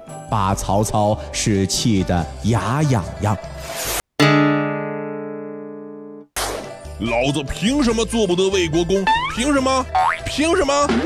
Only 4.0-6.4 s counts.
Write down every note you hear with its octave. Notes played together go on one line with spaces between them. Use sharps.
D3 G#3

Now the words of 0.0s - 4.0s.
把曹操是气得牙痒痒。